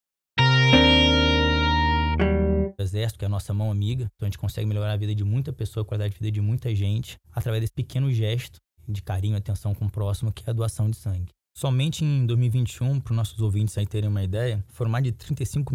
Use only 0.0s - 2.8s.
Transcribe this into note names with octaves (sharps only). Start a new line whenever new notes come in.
C3 A#4
D#2 C4 D4
F#3 G3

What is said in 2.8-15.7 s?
Exército, que é a nossa mão amiga. Então a gente consegue melhorar a vida de muita pessoa, a qualidade de vida de muita gente, através desse pequeno gesto de carinho atenção com o próximo, que é a doação de sangue. Somente em 2021, para os nossos ouvintes aí terem uma ideia, foram mais de 35